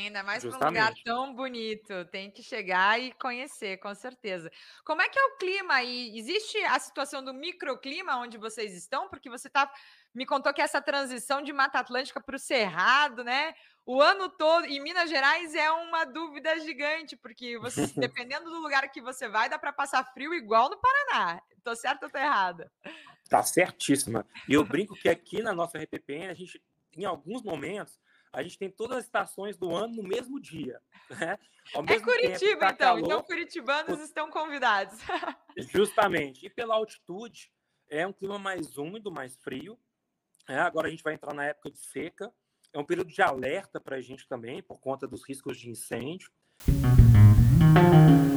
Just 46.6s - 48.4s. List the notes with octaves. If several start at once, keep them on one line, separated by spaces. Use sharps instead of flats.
C#3
B2
A#2
G#2
A#2
F3
D#3
F3
D#3
C#3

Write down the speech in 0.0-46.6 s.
ainda mais para um lugar tão bonito. Tem que chegar e conhecer, com certeza. Como é que é o clima aí? Existe a situação do microclima onde vocês estão? Porque você tá, me contou que essa transição de Mata Atlântica para o Cerrado, né? O ano todo, em Minas Gerais, é uma dúvida gigante, porque você, dependendo do lugar que você vai, dá para passar frio igual no Paraná. Tô certo ou tô errada? Tá certíssima. E eu brinco que aqui na nossa RPPN, a gente, em alguns momentos, a gente tem todas as estações do ano no mesmo dia. Né? é Curitiba, tá então. Calor, então, curitibanos o... estão convidados. Justamente. E pela altitude, é um clima mais úmido, mais frio. É, agora a gente vai entrar na época de seca. É um período de alerta para a gente também, por conta dos riscos de incêndio.